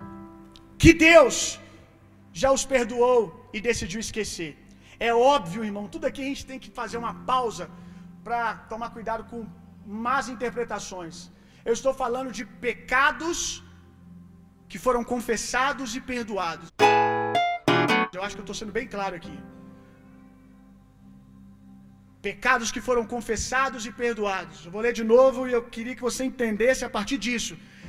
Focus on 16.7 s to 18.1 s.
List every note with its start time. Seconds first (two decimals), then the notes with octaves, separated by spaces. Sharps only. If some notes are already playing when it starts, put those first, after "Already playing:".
16.79 A2 G#4 B4 G#5 A5
17.35 F5
17.68 B2 E3 D4 F4 G#4
17.88 F#3 A3 B3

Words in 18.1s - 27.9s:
Eu acho que eu estou sendo bem claro aqui. Pecados que foram confessados e perdoados. Eu vou ler de novo e eu queria que você entendesse a partir disso.